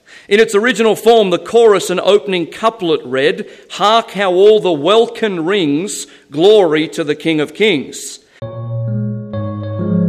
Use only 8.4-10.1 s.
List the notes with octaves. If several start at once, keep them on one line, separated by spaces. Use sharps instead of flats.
A#2 C#5
G#3
G#2 C#5
C#5
F3 G#3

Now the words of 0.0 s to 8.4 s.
In its original form, the chorus and opening couplet read, Hark how all the welkin rings, glory to the King of Kings.